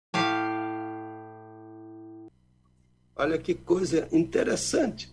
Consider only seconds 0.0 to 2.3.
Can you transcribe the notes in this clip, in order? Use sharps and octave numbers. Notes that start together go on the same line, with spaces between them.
A2 G4 F5